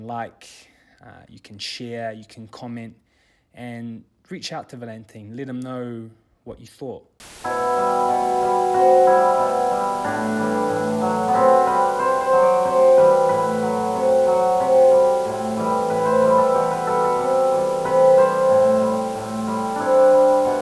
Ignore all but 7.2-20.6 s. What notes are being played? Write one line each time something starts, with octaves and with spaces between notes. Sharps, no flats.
B2 E4
G3
B2
G3
C3 F#4
G3 E4
B2
G3
A2 D4
E3 G3
A2
F#3
B3
C3 C4
G3 B4
C3 C5
C5
F#3
D5
C3 C5
E3 G3 B4
A2 B4
F#3
C3
F#3
C3
G3
A2
E3 G3
A2 B4
C5
E3 G3 B4
A4
B2 G4
B4
G3 A4
A4
C3
E3 G3
C3 B4
G3 C5
A2
G3
A2
G3
C3 D4 E4
G3
B2